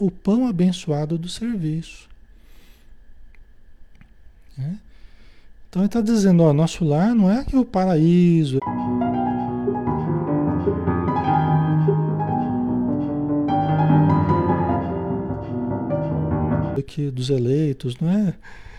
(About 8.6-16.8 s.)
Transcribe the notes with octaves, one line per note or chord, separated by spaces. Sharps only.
B5
B1 G#5
B2
B1 F5
G5
B2 G#5
B2
G#3
G#5
D#2 B5
F3
D3
F2
G#3
F2
F2 B5
G#5
D#3 G5
G#5
D#3
D#3
G#3
G#2
G#5
B1 G5
B2
B1
D3
D3
D3
G#1 G5
D#3
G#5
G2
F2 B5
F3 B5
F2 G#5
C2 F5
G3
C2
C2
B2
C2
D#3 D5
F1
D#2
C2